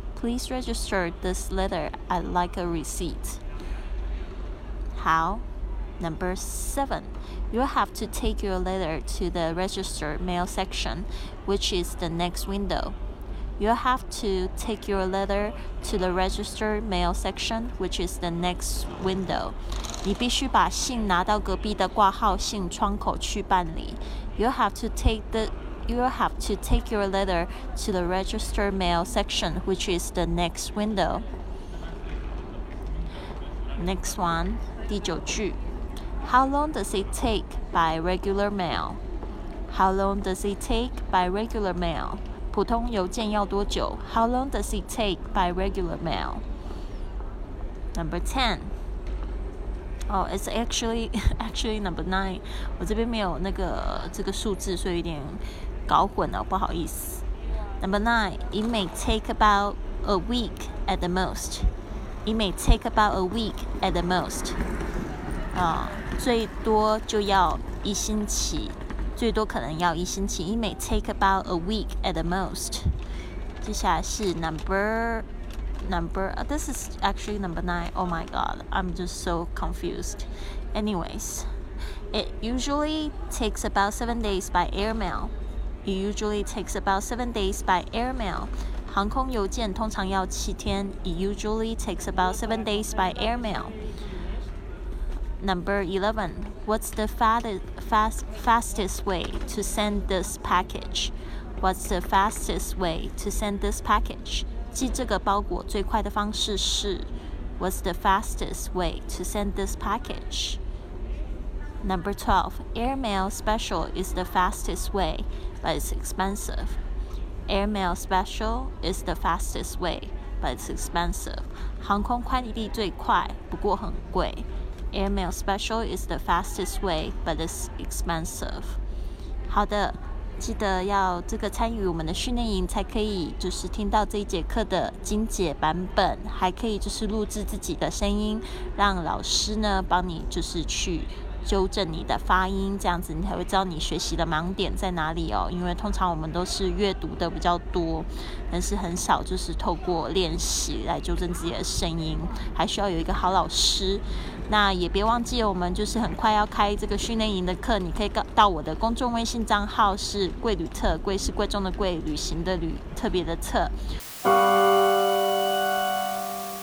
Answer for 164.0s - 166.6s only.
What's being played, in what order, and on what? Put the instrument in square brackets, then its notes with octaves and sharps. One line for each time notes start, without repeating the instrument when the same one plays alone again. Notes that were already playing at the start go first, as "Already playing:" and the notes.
[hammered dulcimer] G3 F5 C#6 [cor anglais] F#5